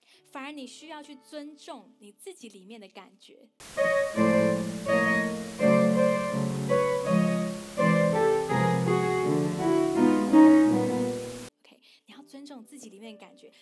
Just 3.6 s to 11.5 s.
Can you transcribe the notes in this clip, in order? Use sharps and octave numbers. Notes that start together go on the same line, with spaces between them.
C#5 D#5
A2 F3 G#3 C5 D5
A2 F3 A#3 C#5 D#5
C#3 F#3 A3 C5 D5
C5 D5
C#3 F#3 A3
B4 C#5
C#3 F3 G#3 C#5 D#5
C3 E3 G#3 C5 D5
G4 A4
C3 F3 G#3 B3 G#4 A#4
F#4 G#4
D3 F3 A3
E4 F#4
B2 G#3 B3 D#4 F4
C#4 D#4
A#2 G3 B3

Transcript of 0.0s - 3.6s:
反而你需要去尊重你自己里面的感觉。